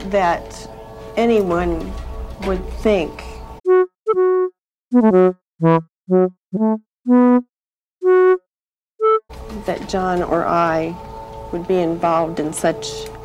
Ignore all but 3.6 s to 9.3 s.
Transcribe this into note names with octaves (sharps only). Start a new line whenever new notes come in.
F#4
A4
F#4
B3
A3
F#3
E3
F#3
F#3
A3
B3
F#4
A4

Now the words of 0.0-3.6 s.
that anyone would think